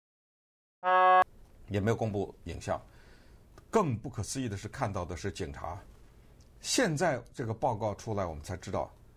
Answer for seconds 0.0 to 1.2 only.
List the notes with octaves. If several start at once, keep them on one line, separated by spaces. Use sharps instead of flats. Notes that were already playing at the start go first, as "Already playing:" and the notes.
F#3